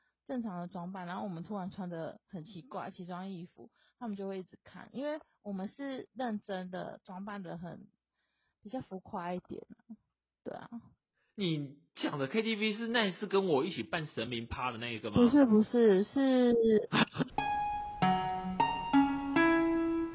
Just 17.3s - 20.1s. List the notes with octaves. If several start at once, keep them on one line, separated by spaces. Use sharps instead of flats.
G#5
F#3
A#5
C#4
E4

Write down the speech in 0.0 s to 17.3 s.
正常的装扮，然后我们突然穿的很奇怪奇装异服，他们就会一直看，因为我们是认真的装扮的很比较浮夸一点啊对啊，你讲的 KTV 是那一次跟我一起办神明趴的那一个吗？不是不是是，